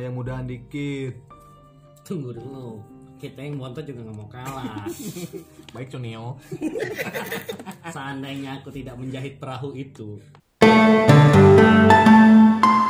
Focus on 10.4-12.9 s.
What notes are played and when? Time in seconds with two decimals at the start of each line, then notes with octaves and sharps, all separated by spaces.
10.62 A3
11.09 D3
11.33 G2
11.58 A3
11.90 A5
12.06 A3
12.63 C6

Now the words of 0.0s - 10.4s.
yang mudahan dikit. Tunggu dulu. Kita yang bontot juga nggak mau kalah. Baik Cunio. Seandainya aku tidak menjahit perahu itu,